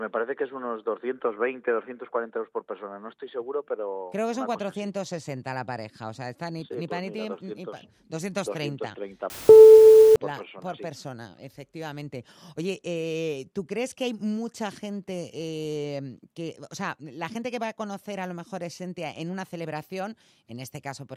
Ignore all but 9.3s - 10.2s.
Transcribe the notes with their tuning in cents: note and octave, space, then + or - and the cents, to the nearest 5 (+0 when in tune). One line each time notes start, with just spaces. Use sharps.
A4 -5